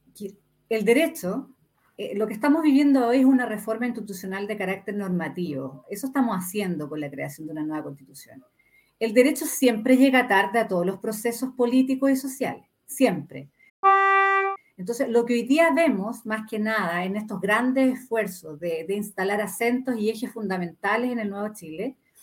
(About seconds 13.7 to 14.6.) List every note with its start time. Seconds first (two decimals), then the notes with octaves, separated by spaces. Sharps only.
13.84 G4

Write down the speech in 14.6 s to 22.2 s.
Entonces, lo que hoy día vemos, más que nada, en estos grandes esfuerzos de, instalar acentos y ejes fundamentales en el Nuevo Chile,